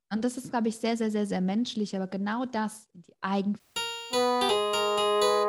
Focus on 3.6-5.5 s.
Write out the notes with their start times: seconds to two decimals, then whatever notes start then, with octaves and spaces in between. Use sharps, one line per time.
3.76 A#4
4.13 B3 B4
4.41 G4
4.49 G#3 G#4
4.73 A#4
4.98 G#4
5.22 B4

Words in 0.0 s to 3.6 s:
Und das ist, glaube ich, sehr, sehr, sehr, sehr menschlich, aber genau das, die Eigen,